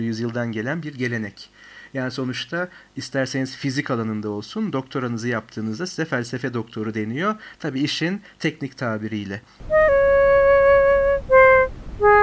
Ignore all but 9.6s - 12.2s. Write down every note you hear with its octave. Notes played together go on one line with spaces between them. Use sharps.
D#5
C#5
C5
G#4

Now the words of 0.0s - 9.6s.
yüzyıldan gelen bir gelenek. Yani sonuçta isterseniz fizik alanında olsun doktoranızı yaptığınızda size felsefe doktoru deniyor. Tabi işin teknik tabiriyle.